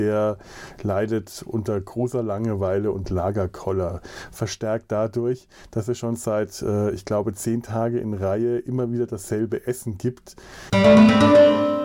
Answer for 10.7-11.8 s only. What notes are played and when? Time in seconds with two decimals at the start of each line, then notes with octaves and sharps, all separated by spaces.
10.73 G3
10.84 A3
10.97 B3
11.09 C4
11.21 D4
11.35 C4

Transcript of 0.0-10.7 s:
Der leidet unter großer Langeweile und Lagerkoller. Verstärkt dadurch, dass es schon seit, äh, ich glaube, zehn Tage in Reihe immer wieder dasselbe Essen gibt.